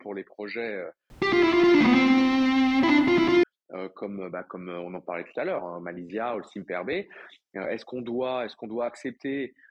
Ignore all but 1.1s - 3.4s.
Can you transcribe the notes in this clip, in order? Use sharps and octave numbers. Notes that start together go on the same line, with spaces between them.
G4
F4
E4
F4
F4
D4
A3
B3
C4
E4
D4
F4
E4
F4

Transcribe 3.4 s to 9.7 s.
euh, euh comme bah, comme on en parlait tout à l'heure, hein, Malaysia, Holcim PRB. est-ce qu'on doit est-ce qu'on doit accepter